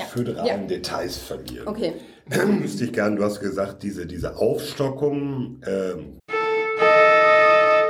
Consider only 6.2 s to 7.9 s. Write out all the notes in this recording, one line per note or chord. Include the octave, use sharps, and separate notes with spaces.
A4
A4 D#5